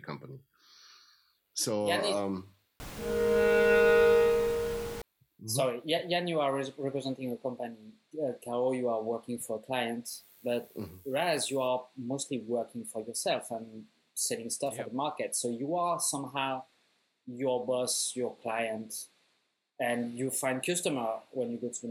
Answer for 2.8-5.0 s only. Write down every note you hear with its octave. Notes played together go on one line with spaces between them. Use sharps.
G#3 A#4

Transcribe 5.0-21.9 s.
Sorry, Ja- Jan, you are res- representing a company. Uh, Caro, you are working for a client, but Mhm. Raz, you are mostly working for yourself and selling stuff Yep. at the market. So you are somehow your boss, your client, and you find customer when you go to the